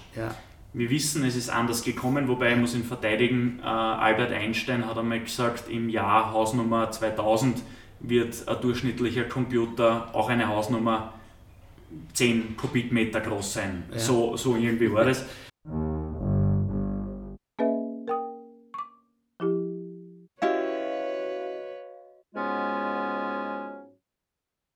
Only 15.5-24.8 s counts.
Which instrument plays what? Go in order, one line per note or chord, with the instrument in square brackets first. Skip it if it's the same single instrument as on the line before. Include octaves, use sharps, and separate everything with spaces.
[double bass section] D#2
G1
G1
[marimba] A#3 C#4 G#4 B4 D#5 E5
A#4 G5 D#6
C#6 D6
F3 E4 G4
[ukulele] C#4 E4 G4 [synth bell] F#4 D#5 F5 [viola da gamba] B4 C#5
[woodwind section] G#2 F#3 G#3 B3 C#4 F4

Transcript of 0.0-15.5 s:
Ja. Wir wissen, es ist anders gekommen, wobei ich muss ihn verteidigen. Äh, Albert Einstein hat einmal gesagt, im Jahr Hausnummer 2000 wird ein durchschnittlicher Computer auch eine Hausnummer 10 Kubikmeter groß sein. Ja. So, so irgendwie war das.